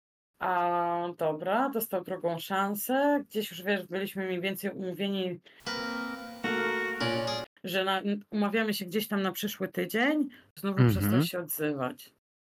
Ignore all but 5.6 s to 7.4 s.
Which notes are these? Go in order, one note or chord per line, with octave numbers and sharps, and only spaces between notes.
A#3 C4 A#4 B4
A3 A#3 F#4 A#4
A#2 C#4 D5
G#4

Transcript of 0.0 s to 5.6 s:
A dobra, dostał drugą szansę. Gdzieś już wiesz, byliśmy mniej więcej umówieni